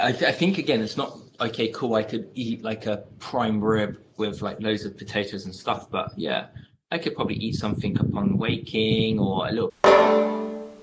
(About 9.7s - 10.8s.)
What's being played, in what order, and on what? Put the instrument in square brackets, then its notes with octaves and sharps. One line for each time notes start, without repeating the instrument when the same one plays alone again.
[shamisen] G3 A3 D4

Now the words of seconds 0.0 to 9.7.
I, th- I, think again, it's not okay. Cool, I could eat like a prime rib with like loads of potatoes and stuff, but yeah, I could probably eat something upon waking or a little